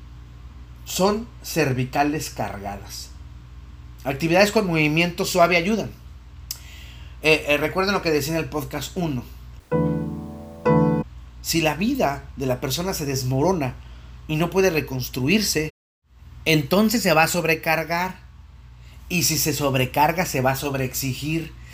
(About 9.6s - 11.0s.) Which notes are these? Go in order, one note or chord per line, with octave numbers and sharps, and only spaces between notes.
E2 D3 A3 B4
E2 D3 A3 B4